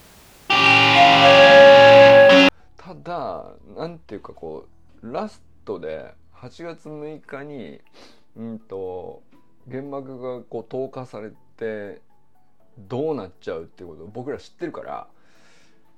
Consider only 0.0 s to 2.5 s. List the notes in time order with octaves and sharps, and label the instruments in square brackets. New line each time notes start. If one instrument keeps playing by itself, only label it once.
[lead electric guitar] C#4 G4
[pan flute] F5
C#5
[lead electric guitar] F#3 [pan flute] C#4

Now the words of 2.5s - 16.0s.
ただなんていうかこ うラストで8月6日に うんと原爆がこう投下されてどうなっちゃうっていうことを僕ら知ってるから